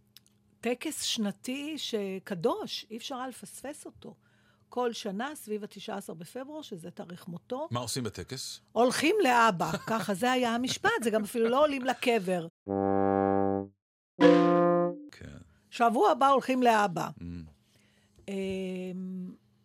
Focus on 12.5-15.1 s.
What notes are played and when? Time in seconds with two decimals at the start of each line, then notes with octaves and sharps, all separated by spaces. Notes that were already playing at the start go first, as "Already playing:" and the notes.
12.68 G2
14.21 F3 D4 B4 C5